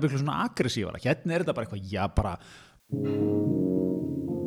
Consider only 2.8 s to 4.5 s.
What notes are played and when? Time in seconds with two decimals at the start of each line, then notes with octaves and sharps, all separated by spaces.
2.92 G#2 C#3
3.20 F3 A#3 D#4
3.46 F#2 C#3
3.74 F3 A#3 D#4
4.01 F2 C#3
4.28 F3 A#3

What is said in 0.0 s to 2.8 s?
bygglega svona aggressífara, hérna er þetta bara eitthvað, já, bara